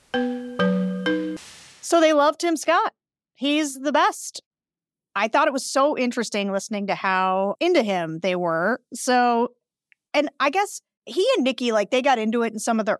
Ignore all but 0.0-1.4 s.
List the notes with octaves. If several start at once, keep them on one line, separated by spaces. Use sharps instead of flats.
B3 B4
F#3 B4
D#4 B4